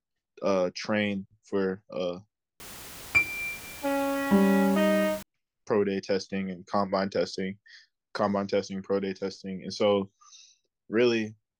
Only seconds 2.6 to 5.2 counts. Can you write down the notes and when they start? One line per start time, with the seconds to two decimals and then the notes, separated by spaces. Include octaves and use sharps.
3.15 D7
3.84 C#4
4.31 G3
4.76 D#4